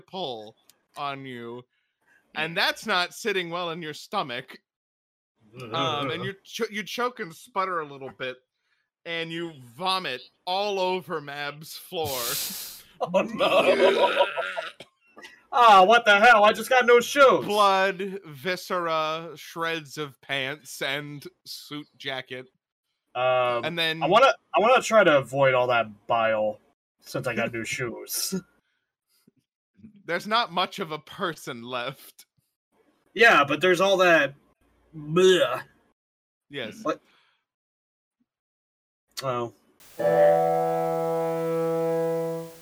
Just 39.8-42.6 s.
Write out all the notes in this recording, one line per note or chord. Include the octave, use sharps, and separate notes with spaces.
E3 D5 F#5